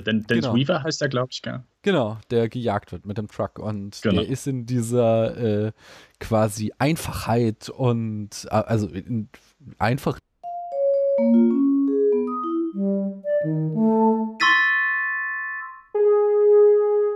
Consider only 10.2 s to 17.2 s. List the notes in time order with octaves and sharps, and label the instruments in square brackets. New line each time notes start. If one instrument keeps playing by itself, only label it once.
[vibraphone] F5
C#5
C#5
A#3
F4
C#4
G#4
B3
D#6
E4
[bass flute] G3
D5
D#3
A3
[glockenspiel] C6 C#6 E6 A6 B6 D#7
[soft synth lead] G#4